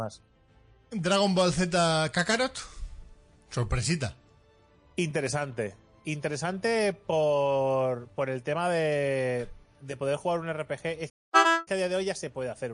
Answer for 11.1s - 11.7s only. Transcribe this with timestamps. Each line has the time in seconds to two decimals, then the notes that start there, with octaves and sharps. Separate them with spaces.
11.35 E4 G4
11.45 E4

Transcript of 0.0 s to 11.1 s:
más. Dragon Ball Z Kakarot. Sorpresita. Interesante. Interesante por, por el tema de, de poder jugar un RPG. Es